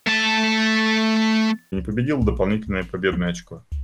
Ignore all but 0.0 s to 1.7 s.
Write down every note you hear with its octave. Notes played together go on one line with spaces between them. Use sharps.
A3 A5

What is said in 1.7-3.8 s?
не победил, дополнительное победное очко.